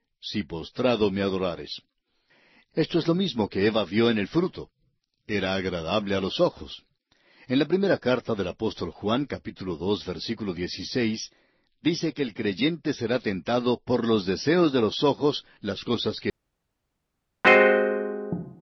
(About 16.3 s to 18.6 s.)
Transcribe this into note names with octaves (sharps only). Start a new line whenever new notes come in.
G#3 C4 F#4 G4 C5 D#5